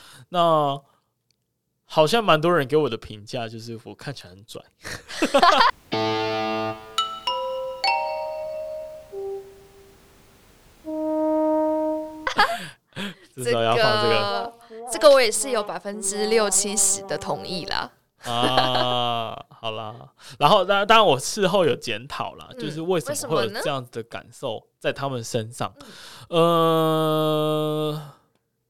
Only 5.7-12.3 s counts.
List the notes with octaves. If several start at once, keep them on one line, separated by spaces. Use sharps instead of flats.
E4 A4
E6 F#7
C5 B5
C#5 D#5 G5 A#5
G4
D#4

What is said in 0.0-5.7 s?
那好像蛮多人给我的评价就是我看起来很拽，